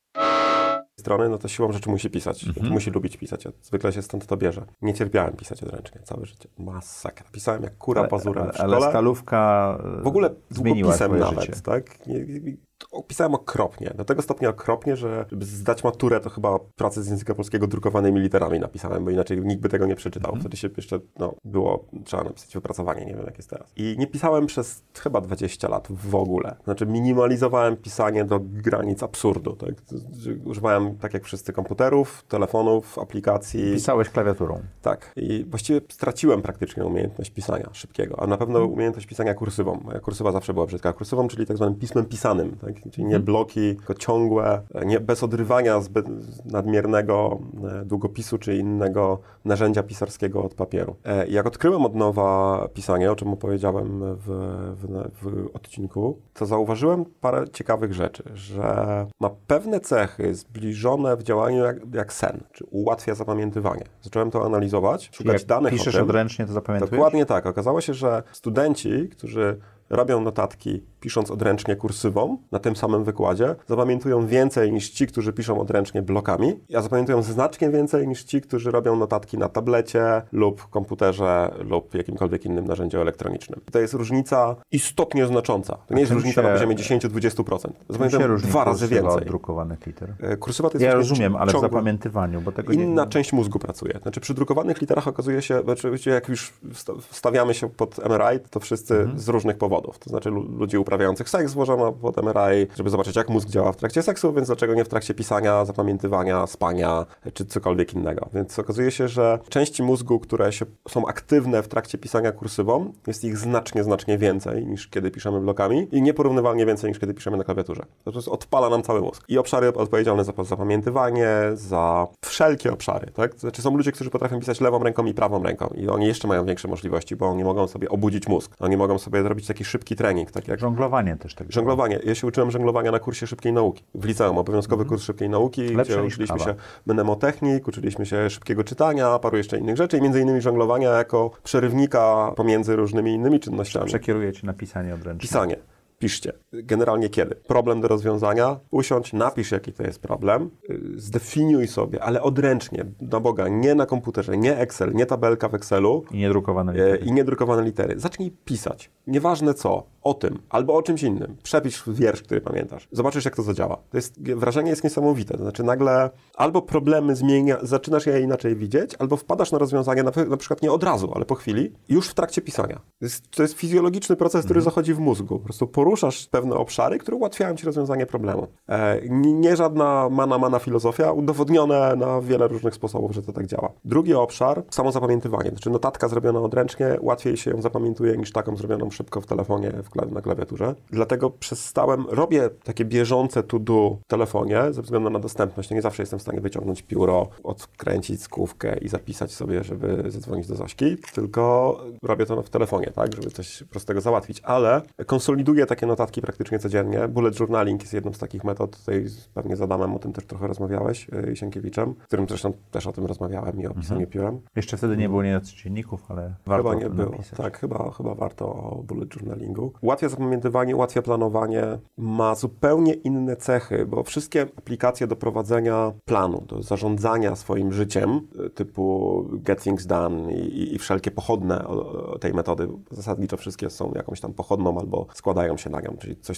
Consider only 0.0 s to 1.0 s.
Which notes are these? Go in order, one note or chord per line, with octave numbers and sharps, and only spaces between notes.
D#3 C#4 E5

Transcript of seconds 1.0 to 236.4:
strony, no to siłą rzeczy musi pisać. Mhm. Musi lubić pisać. Ja zwykle się stąd to bierze. Nie cierpiałem pisać odręcznie całe życie. Masakra. Pisałem jak kura ale, pazurem w szkole. Ale stalówka W ogóle długopisem nawet, tak? Opisałem okropnie. Do tego stopnia okropnie, że żeby zdać maturę, to chyba pracę z języka polskiego drukowanymi literami napisałem, bo inaczej nikt by tego nie przeczytał. -hmm. Wtedy się jeszcze, no, było, trzeba napisać wypracowanie, nie wiem jak jest teraz. I nie pisałem przez chyba 20 lat w ogóle. Znaczy minimalizowałem pisanie do granic absurdu, tak? Używałem, tak jak wszyscy, komputerów, telefonów, aplikacji. Pisałeś klawiaturą. Tak. I właściwie straciłem praktycznie umiejętność pisania szybkiego, a na pewno mhm. umiejętność pisania kursywą. Moja kursywa zawsze była brzydka. Kursywą, czyli tak zwanym pismem pisanym, tak? Czyli nie bloki, tylko ciągłe, nie, bez odrywania zbyt nadmiernego e, długopisu czy innego narzędzia pisarskiego od papieru. E, jak odkryłem od nowa pisanie, o czym opowiedziałem w, w, w odcinku, to zauważyłem parę ciekawych rzeczy, że ma pewne cechy zbliżone w działaniu jak, jak sen, czy ułatwia zapamiętywanie. Zacząłem to analizować, szukać danych piszesz odręcznie, to zapamiętujesz? Dokładnie tak. Okazało się, że studenci, którzy robią notatki pisząc odręcznie kursywą na tym samym wykładzie, zapamiętują więcej niż ci, którzy piszą odręcznie blokami, a zapamiętują znacznie więcej niż ci, którzy robią notatki na tablecie lub komputerze lub jakimkolwiek innym narzędziu elektronicznym. To jest różnica istotnie znacząca. To nie jest różnica na poziomie 10-20%. Zapamiętują dwa razy więcej. od drukowanych liter? E, kursywa to jest ja rozumiem, ale w zapamiętywaniu, bo tego Inna nie... część mózgu pracuje. Znaczy przy drukowanych literach okazuje się, znaczy jak już stawiamy się pod MRI, to wszyscy mhm. z różnych powodów. To znaczy ludzi uprawiających seks włożono pod MRI, żeby zobaczyć, jak mózg działa w trakcie seksu, więc dlaczego nie w trakcie pisania, zapamiętywania, spania, czy cokolwiek innego. Więc okazuje się, że części mózgu, które się, są aktywne w trakcie pisania kursywą, jest ich znacznie, znacznie więcej niż kiedy piszemy blokami i nieporównywalnie więcej niż kiedy piszemy na klawiaturze. To jest odpala nam cały mózg. I obszary odpowiedzialne za zapamiętywanie, za wszelkie obszary, tak? Znaczy są ludzie, którzy potrafią pisać lewą ręką i prawą ręką i oni jeszcze mają większe możliwości, bo oni mogą sobie obudzić mózg. Oni mogą sobie zrobić taki szybki trening, tak jak... Żonglowanie też tak. Żonglowanie. Ja się uczyłem żonglowania na kursie szybkiej nauki. W liceum, obowiązkowy mm. kurs szybkiej nauki, Lepsze gdzie uczyliśmy kawa. się mnemotechnik, uczyliśmy się szybkiego czytania, paru jeszcze innych rzeczy i między innymi żonglowania jako przerywnika pomiędzy różnymi innymi czynnościami. Przekieruje Cię na pisanie odręczne. Pisanie piszcie. Generalnie kiedy? Problem do rozwiązania, usiądź, napisz jaki to jest problem, y, zdefiniuj sobie, ale odręcznie, na Boga, nie na komputerze, nie Excel, nie tabelka w Excelu. I niedrukowane litery. I niedrukowane litery. Zacznij pisać. Nieważne co, o tym, albo o czymś innym. Przepisz wiersz, który pamiętasz. Zobaczysz, jak to zadziała. To jest, wrażenie jest niesamowite. To znaczy nagle albo problemy zmienia, zaczynasz je inaczej widzieć, albo wpadasz na rozwiązanie, na, na przykład nie od razu, ale po chwili, już w trakcie pisania. To jest, to jest fizjologiczny proces, który mhm. zachodzi w mózgu. Po prostu poruszasz pewne obszary, które ułatwiają ci rozwiązanie problemu. E, nie, żadna mana, mana filozofia, udowodnione na wiele różnych sposobów, że to tak działa. Drugi obszar, samo zapamiętywanie. Znaczy notatka zrobiona odręcznie, łatwiej się ją zapamiętuje niż taką zrobioną szybko w telefonie, w na klawiaturze. Dlatego przestałem, robię takie bieżące to-do w telefonie ze względu na dostępność. nie zawsze jestem w stanie wyciągnąć pióro, odkręcić skówkę i zapisać sobie, żeby zadzwonić do Zośki, tylko robię to w telefonie, tak, żeby coś prostego załatwić. Ale konsoliduję takie notatki praktycznie codziennie. Bullet journaling jest jedną z takich metod. Tutaj pewnie z Adamem o tym też trochę rozmawiałeś, y, Sienkiewiczem, z którym zresztą też o tym rozmawiałem i o pisaniu mhm. piórem. Jeszcze wtedy nie było nie dzienników, ale warto Chyba nie było. Napisać. Tak, chyba, chyba warto o bullet journalingu ułatwia zapamiętywanie, ułatwia planowanie, ma zupełnie inne cechy, bo wszystkie aplikacje do prowadzenia planu, do zarządzania swoim życiem, typu Get Things Done i, i wszelkie pochodne tej metody, zasadniczo wszystkie są jakąś tam pochodną albo składają się na nią, czyli coś,